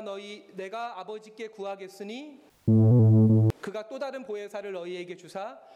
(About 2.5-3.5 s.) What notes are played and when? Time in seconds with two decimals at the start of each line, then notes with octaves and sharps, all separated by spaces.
2.68 A2
2.91 B2
2.99 A2
3.29 A2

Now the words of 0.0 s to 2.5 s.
너희 내가 아버지께 구하겠으니